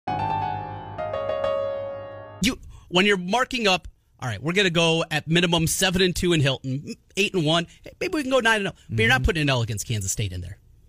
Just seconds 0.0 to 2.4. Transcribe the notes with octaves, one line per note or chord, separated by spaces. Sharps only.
G#1 G2 D#3 F#5 G#5
G5 A5
G5 A5
F#5 G#5
D#5 F5
C#5 D#5
C#5 D#5
C#5 D#5